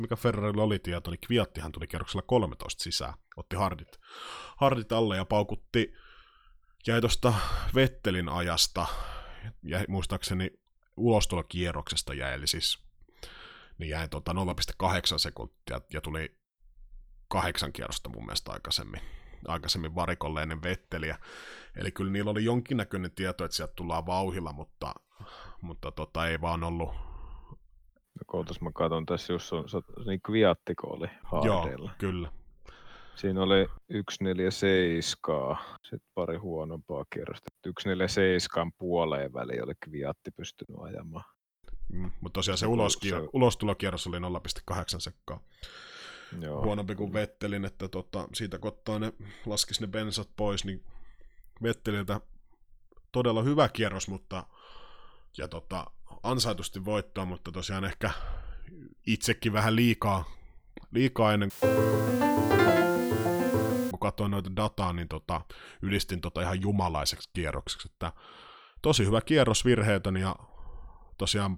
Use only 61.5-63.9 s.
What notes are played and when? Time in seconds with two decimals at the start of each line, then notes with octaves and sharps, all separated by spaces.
61.62 A2 C4
61.77 A2
61.93 A2
62.07 B3
62.21 B3 D4
62.37 A2
62.51 A2 G4
62.59 F4
62.66 F3 E4
62.76 F4
62.81 F3
62.95 B3
63.11 A2
63.25 F3
63.39 B3 C4
63.54 A2
63.70 B3